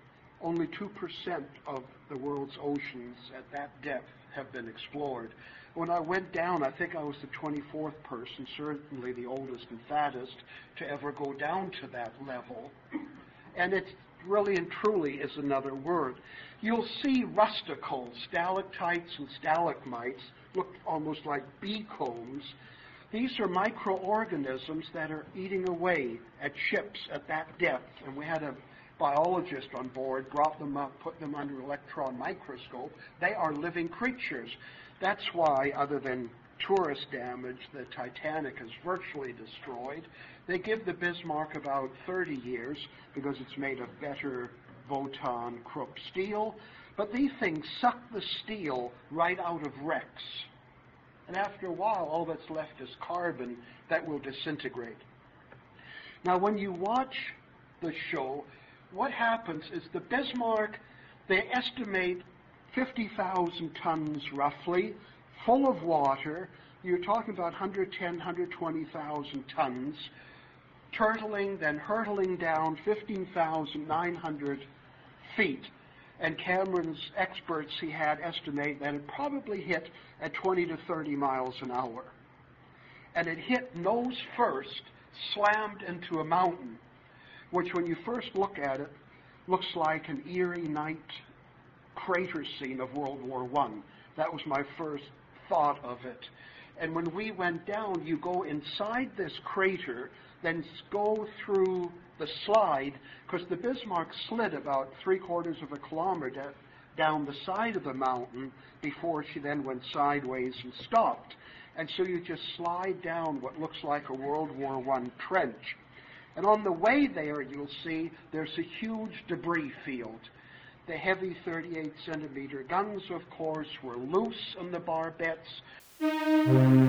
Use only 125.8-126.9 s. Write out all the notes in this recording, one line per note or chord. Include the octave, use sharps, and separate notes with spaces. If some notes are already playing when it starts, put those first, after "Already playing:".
D#4
C3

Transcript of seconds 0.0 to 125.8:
only 2% of the world's oceans at that depth have been explored. When I went down, I think I was the 24th person, certainly the oldest and fattest, to ever go down to that level. And it really and truly is another word. You'll see rusticles, stalactites and stalagmites, look almost like bee combs. These are microorganisms that are eating away at ships at that depth. And we had a biologist on board, brought them up, put them under electron microscope. They are living creatures. That's why, other than tourist damage, the Titanic is virtually destroyed. They give the Bismarck about 30 years because it's made of better Wotan Krupp steel. But these things suck the steel right out of wrecks. And after a while, all that's left is carbon that will disintegrate. Now, when you watch the show, what happens is the Bismarck, they estimate 50,000 tons roughly, full of water. You're talking about 110, 120,000 tons, turtling, then hurtling down 15,900 feet. And Cameron's experts he had estimate that it probably hit at 20 to 30 miles an hour. And it hit nose first, slammed into a mountain which when you first look at it, looks like an eerie night crater scene of World War I. That was my first thought of it. And when we went down, you go inside this crater, then go through the slide, because the Bismarck slid about three quarters of a kilometer down the side of the mountain before she then went sideways and stopped. And so you just slide down what looks like a World War I trench. And on the way there, you'll see there's a huge debris field. The heavy 38 centimeter guns, of course, were loose on the barbettes,